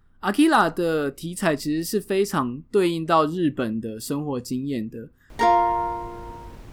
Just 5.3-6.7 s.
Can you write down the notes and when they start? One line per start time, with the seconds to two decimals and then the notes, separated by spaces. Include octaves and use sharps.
5.39 F4 A#4 A#5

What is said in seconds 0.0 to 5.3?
，Akira 的题材其实是非常对应到日本的生活经验的，